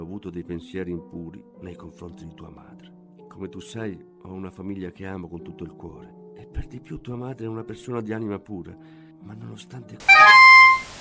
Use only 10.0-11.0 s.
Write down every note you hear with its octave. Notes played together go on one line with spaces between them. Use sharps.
G5
D#5
G#5
C6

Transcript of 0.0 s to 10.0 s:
ho avuto dei pensieri impuri nei confronti di tua madre. Come tu sai, ho una famiglia che amo con tutto il cuore. E per di più tua madre è una persona di anima pura, ma nonostante